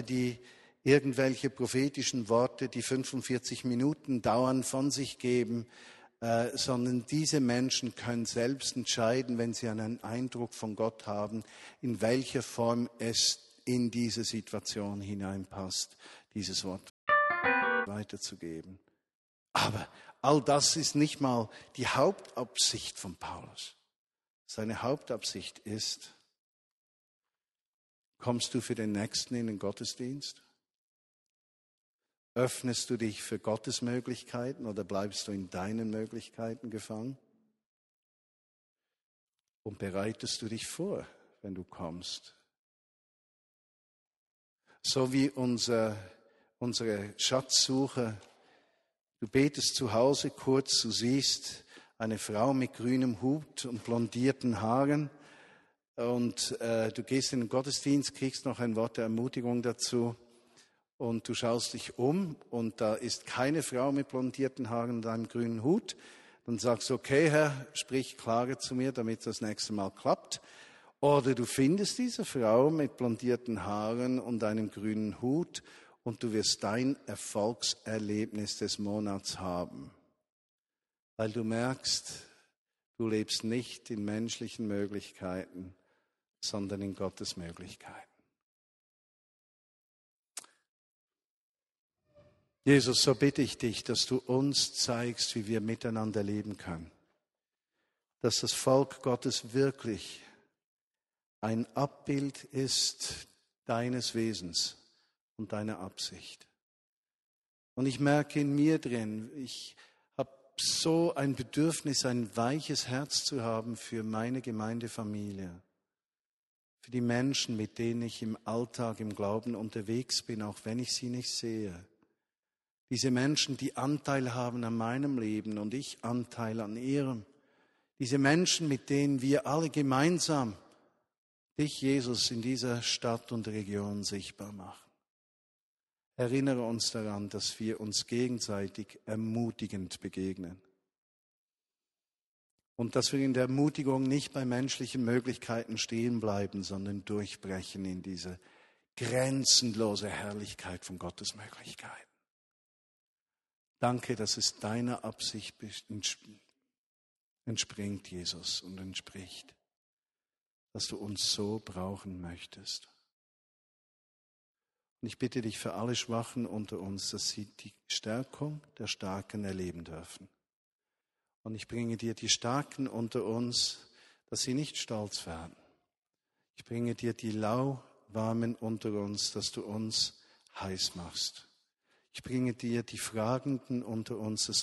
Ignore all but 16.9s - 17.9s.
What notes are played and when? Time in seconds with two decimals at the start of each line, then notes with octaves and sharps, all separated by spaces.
17.09 D5
17.30 F4
17.44 B3 C4 B4
17.62 A#3 G4 B4 C#6